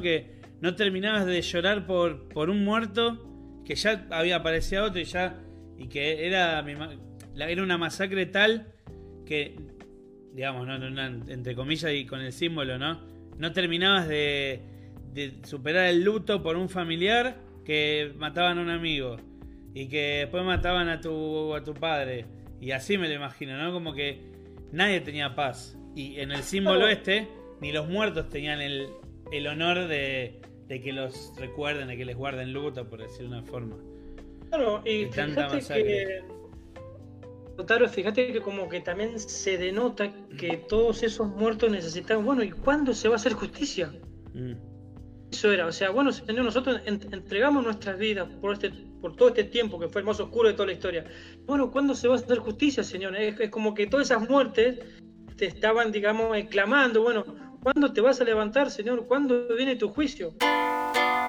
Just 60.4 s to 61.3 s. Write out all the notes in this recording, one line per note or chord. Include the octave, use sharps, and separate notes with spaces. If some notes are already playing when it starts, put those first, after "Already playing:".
B3 D4 F4
B3 D4 F4